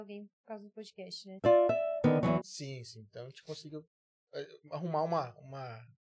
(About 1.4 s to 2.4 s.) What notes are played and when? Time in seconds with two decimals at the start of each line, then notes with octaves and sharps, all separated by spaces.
1.44 F4 D5 E5
1.69 E5
2.04 D3 D#3 B3
2.23 E2 G2 E3 F#3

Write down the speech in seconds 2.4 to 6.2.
Sim, sim. Então a gente conseguiu é, arrumar uma, uma.